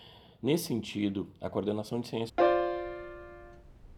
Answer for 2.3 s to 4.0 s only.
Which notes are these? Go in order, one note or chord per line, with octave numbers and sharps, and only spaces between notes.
F4 C5 D5